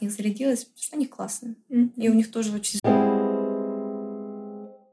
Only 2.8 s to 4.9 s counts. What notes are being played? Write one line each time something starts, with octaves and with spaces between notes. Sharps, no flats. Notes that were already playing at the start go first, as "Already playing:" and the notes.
G3 G#3 B3 C4 E4